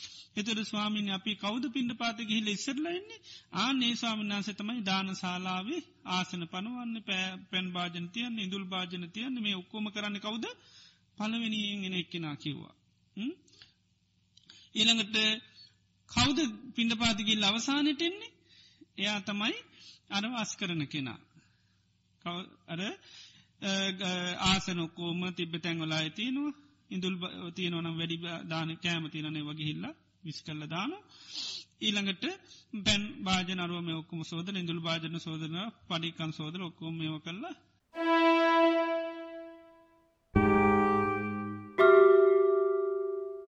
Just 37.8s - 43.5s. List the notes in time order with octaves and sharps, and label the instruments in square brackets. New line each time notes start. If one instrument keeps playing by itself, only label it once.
[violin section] E4
[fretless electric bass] G#2 [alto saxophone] G4
[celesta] F#4 G4 E5 D6 F6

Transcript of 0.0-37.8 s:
එතර ස්වාමිනි අපි කෞද පින්ඩ පාත ගිහිල ඉස්සරලයින්නේ ආනේ ස්වාමිනාස තමයි දාන ශලාවේ ආසන පනුවන්න පෑ පැන් භාජන තියන්න ඉදුල් භාජන තියන්න මේ ඔක්කොම කරන්න කවුද පලවෙනියෙන් එන එක්කෙනා කිව්වා. ඊළඟට කෞද පින්ඩ පාතිගිල් අවසානයට එන්නේ? එයා තමයි අර අස් කරන කෙනා. අර ආසනොක්කෝම තිබ්බ තැන්වලා ඇතිනවා ඉඳුල් තියනවනම් වැඩි දාන කෑම තියනනේ වගේ හිල්ලා විස් කල්ල දාන ඊළඟට පැන් භාජනරුවම ඔක්කම සෝදන ඉඳුල් භාජන සෝදන පඩිකන් සෝදර ඔක්කෝම මේව කල්ලා